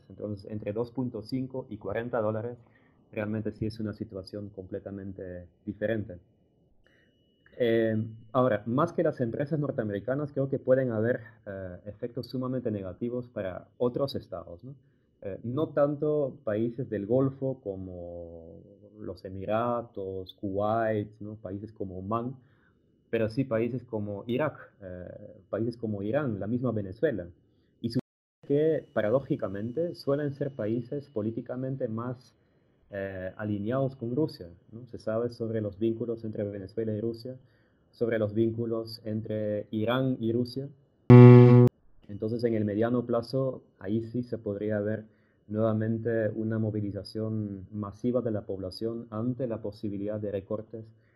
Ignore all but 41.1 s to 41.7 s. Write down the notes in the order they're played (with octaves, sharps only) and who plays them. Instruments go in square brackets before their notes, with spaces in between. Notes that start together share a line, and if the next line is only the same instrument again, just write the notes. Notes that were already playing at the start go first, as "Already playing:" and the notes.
Already playing: [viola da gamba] B2